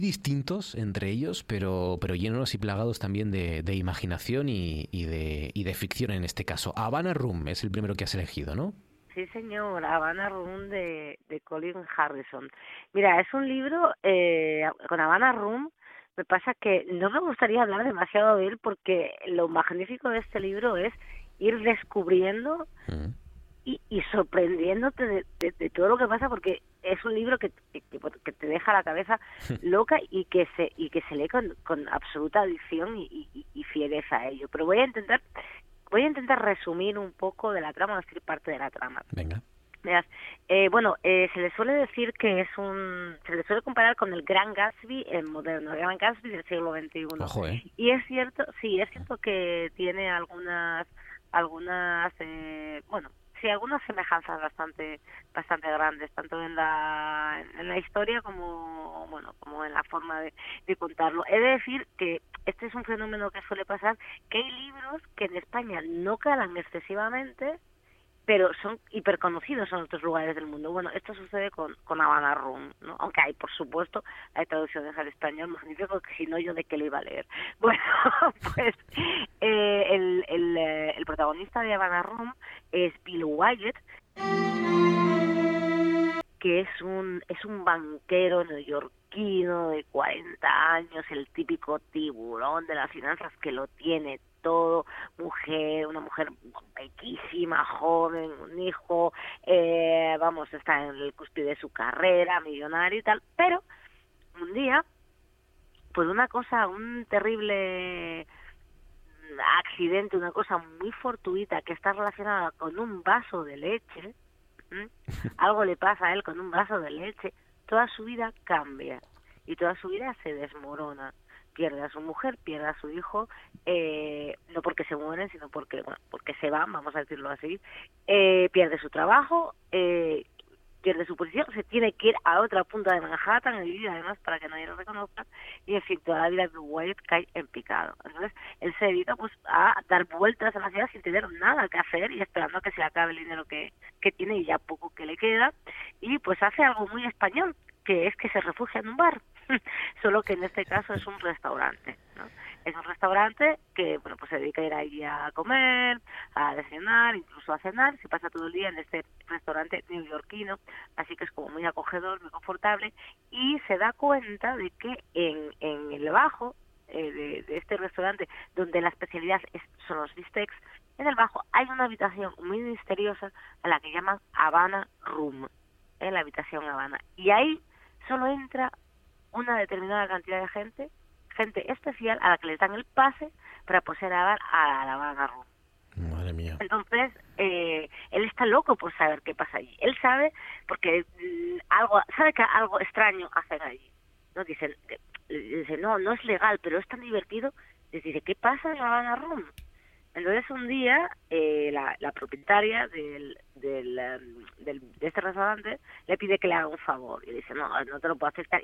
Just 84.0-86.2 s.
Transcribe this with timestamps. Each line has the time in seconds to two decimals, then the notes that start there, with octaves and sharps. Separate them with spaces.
84.18 A#2 F3 A3 G4
84.63 F4
85.06 E4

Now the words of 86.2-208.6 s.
que es un, es un banquero neoyorquino de 40 años, el típico tiburón de las finanzas que lo tiene todo, mujer, una mujer bellísima, joven, un hijo, eh, vamos, está en el cúspide de su carrera, millonario y tal, pero un día, pues una cosa, un terrible accidente, una cosa muy fortuita que está relacionada con un vaso de leche, ¿m? algo le pasa a él con un vaso de leche, toda su vida cambia y toda su vida se desmorona pierde a su mujer, pierde a su hijo, eh, no porque se mueren, sino porque, bueno, porque se van, vamos a decirlo así, eh, pierde su trabajo, eh, pierde su posición, se tiene que ir a otra punta de Manhattan a vivir además para que nadie lo reconozca y en fin, toda la vida de Wyatt cae en picado. Entonces, él se dedica pues a dar vueltas a la ciudad sin tener nada que hacer y esperando a que se le acabe el dinero que, que tiene y ya poco que le queda y pues hace algo muy español, que es que se refugia en un bar. solo que en este caso es un restaurante. ¿no? Es un restaurante que bueno pues se dedica a ir ahí a comer, a desayunar, incluso a cenar, se pasa todo el día en este restaurante neoyorquino, así que es como muy acogedor, muy confortable, y se da cuenta de que en, el bajo eh, de, de este restaurante, donde la especialidad es, son los bistecs, en el bajo hay una habitación muy misteriosa a la que llaman Habana Room, en la habitación Habana, y ahí solo entra una determinada cantidad de gente, gente especial a la que les dan el pase para poseer a a la Habana Room. Madre mía. Entonces, eh, él está loco por saber qué pasa allí. Él sabe, porque mm, algo, sabe que algo extraño hacen allí. ¿no? Dicen, eh, dice, no, no es legal, pero es tan divertido. Les dice, ¿qué pasa en la Habana Room? Entonces un día eh, la, la propietaria del, del, em, del, de este restaurante le pide que le haga un favor y dice, no, no te lo puedo aceptar.